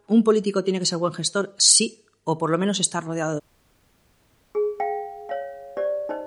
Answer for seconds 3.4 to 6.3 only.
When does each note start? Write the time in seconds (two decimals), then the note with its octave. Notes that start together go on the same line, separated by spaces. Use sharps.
4.55 G#4
4.80 F5 G5
5.29 C#5 F5
5.77 G4 C5 D5
6.09 D#4 C5 D#5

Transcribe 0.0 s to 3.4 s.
Un político tiene que ser buen gestor, sí, o por lo menos estar rodeado de